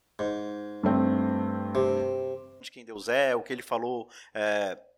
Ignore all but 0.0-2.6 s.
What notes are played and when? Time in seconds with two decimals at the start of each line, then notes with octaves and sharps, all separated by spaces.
0.19 G#2
0.83 G2 A3 C4
1.75 C3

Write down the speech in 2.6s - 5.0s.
de quem Deus é, o que ele falou. É,